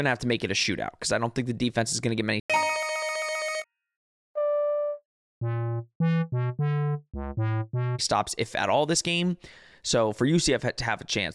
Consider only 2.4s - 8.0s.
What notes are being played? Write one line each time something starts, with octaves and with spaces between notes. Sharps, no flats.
D#5 A#5 C#7 D#7
D5
A#2
E3
B2
D3
C#2
A2
B2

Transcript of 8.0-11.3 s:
stops, if at all, this game. So for UCF to have a chance,